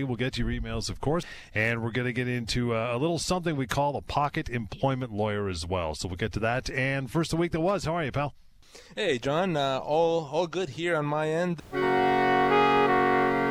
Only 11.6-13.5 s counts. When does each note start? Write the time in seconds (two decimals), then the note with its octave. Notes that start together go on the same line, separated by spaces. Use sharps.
11.74 C#3 F#3 A#3 F#4
12.50 G#4
12.87 F#4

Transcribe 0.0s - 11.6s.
We'll get to your emails, of course. And we're going to get into uh, a little something we call a pocket employment lawyer as well. So we'll get to that. And first the week that was. How are you, pal? Hey, John. Uh, all all good here on my end.